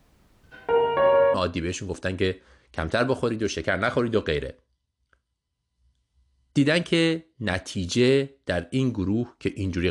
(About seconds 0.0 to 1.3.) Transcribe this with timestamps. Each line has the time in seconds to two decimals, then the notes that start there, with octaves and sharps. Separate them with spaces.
0.69 A#4
0.97 C#5